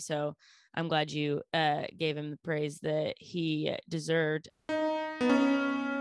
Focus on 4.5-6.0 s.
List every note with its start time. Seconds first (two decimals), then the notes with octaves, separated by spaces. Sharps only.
4.69 D#4
5.21 B3
5.29 C#4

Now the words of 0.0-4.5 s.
So I'm glad you uh, gave him the praise that he deserved.